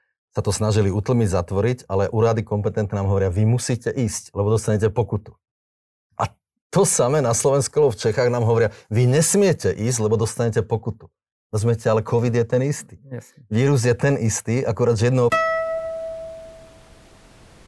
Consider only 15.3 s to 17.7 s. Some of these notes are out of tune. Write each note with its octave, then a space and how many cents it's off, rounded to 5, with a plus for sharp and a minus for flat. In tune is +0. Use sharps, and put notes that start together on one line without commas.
E5 -20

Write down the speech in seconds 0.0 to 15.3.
sa to snažili utlmiť, zatvoriť, ale úrady kompetentné nám hovoria, vy musíte ísť, lebo dostanete pokutu. A to samé na Slovensku, v Čechách nám hovoria, vy nesmiete ísť, lebo dostanete pokutu. Rozumiete, ale COVID je ten istý. Yes. Vírus je ten istý, akurát, že jedno